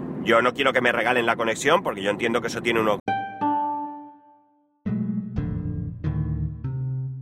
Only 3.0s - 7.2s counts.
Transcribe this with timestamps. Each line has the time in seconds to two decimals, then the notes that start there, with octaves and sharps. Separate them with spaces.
3.08 G5
3.41 D4
4.86 B2 F#3 G#3 A3
5.36 D#1 A1 F2 D3
6.04 D2 A2 D3 D#3
6.64 C3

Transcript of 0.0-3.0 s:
Yo no quiero que me regalen la conexión porque yo entiendo que eso tiene unos